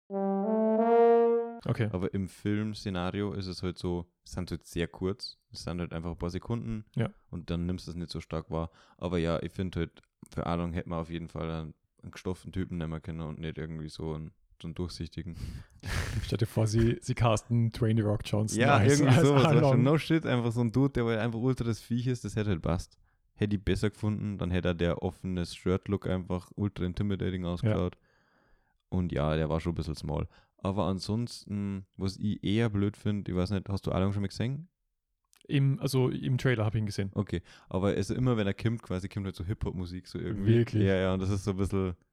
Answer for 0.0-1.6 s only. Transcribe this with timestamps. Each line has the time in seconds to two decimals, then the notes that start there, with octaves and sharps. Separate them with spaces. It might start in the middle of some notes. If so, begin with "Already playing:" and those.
0.11 G3
0.45 A3
0.78 A#3